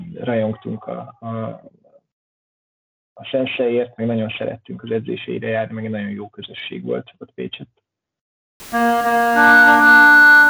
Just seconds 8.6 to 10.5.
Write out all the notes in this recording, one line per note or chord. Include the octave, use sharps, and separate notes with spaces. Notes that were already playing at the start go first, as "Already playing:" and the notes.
A#3
A#3
D4
D4